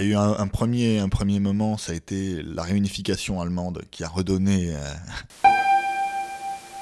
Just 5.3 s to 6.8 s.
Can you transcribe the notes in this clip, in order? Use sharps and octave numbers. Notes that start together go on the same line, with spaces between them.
G5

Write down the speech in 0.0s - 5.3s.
a eu un, premier, un premier moment, ça a été la réunification allemande qui a redonné, euh,